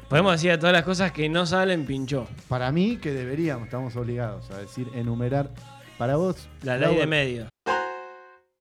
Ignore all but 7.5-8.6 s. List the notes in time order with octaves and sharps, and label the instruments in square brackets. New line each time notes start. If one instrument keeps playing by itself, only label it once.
[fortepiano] F#4 C5 G#5 A#5 C6 F#6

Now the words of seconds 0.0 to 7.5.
Podemos decir a todas las cosas que no salen, pinchó. Para mí que deberíamos, estamos obligados a decir, enumerar. Para vos, La ley de medio.